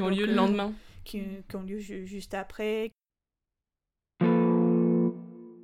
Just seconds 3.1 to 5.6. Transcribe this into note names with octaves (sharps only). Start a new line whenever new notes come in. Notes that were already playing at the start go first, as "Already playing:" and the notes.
F3 A#3 A4 B4